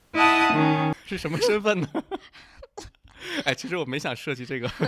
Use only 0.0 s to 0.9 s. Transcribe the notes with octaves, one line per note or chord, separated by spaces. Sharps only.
E4 D#5 F#5 A5 D#6
D#3 C#4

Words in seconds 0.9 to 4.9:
是什么身份呢？哎，其实我没想设计这个